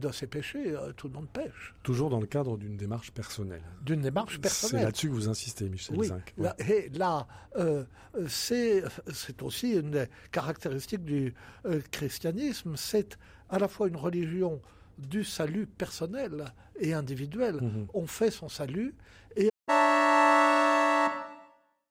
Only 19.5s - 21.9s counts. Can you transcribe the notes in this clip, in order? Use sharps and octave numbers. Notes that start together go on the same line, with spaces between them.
D4 C#5 E5 A5 A#5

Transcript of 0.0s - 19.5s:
de ses péchés, euh, tout le monde pêche. Toujours dans le cadre d'une démarche personnelle. D'une démarche personnelle. C'est là-dessus que vous insistez, Michel oui, Zinc. et là, euh, c'est c'est aussi une des caractéristiques du euh, christianisme. C'est à la fois une religion du salut personnel et individuel. Mhm. On fait son salut et